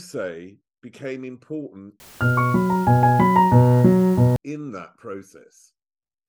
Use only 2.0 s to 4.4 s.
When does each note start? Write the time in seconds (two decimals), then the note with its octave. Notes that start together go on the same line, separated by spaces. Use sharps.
2.21 B2 F6
2.37 C#6
2.54 F#3 B5
2.70 A#5
2.87 B2 G#5
3.03 G#5
3.19 F#3 B5
3.36 A#5
3.52 B2
3.84 F#3
4.17 B2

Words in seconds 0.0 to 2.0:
say became important